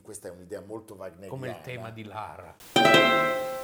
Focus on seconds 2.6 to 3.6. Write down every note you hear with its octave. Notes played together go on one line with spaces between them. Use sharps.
G5
E5
C5